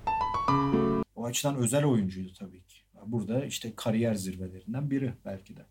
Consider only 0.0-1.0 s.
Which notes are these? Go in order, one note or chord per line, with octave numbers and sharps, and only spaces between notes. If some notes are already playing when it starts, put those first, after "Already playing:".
A5
B5
C#6
C#3 B5 D6
F#3 A3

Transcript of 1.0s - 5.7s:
O açıdan özel oyuncuydu tabii ki. Burada işte kariyer zirvelerinden biri belki de.